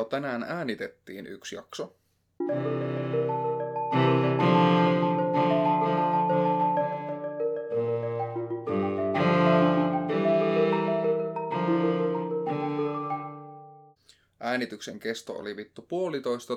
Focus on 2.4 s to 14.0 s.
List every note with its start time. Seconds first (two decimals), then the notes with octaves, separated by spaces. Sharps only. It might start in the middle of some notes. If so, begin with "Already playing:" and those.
Already playing: D4 F4
2.49 C3 E3 D5
2.65 A4
2.81 D5
2.97 D5
3.13 A#4
3.29 A5
3.44 A#4
3.60 D5
3.76 A5
3.91 C3 E3 A5
4.07 A#4
4.24 D5
4.39 D3 F3 A5
4.55 A5
4.71 A5
4.87 C5
5.02 A5
5.19 C5
5.34 D3 F3 A5
5.50 E5
5.66 A5
5.81 D3 F3 A4
5.98 A5
6.13 A5
6.29 D3 F3 C5
6.45 A5
6.61 A5
6.77 D3 D5
6.92 D5
7.09 D5
7.24 D5
7.40 A#4
7.56 D5
7.72 A#2 A#4
7.88 A#4
8.03 D5
8.20 G5
8.36 F4
8.50 F4
8.67 G2 A4
8.83 G5
8.98 E5
9.14 D3 F3 G5
9.30 A4
9.46 E5
9.62 D4
9.77 D4
9.93 G5
10.09 E3 G3 A4
10.25 E5
10.41 A4
10.56 A#4
10.72 A#5
10.88 E5
11.04 A#4
11.20 A#4
11.36 A#5
11.51 D3 F3 A#5
11.68 E4
11.83 A#4
12.00 A#4
12.15 A#5
12.31 A#4
12.46 D3 G5
12.62 G5
12.79 A4
12.94 D6
13.10 G5